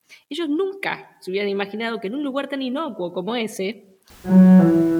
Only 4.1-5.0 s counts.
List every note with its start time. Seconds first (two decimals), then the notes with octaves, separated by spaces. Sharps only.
4.26 F#3
4.59 E3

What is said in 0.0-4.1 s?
Ellos nunca se hubieran imaginado que en un lugar tan inocuo como ese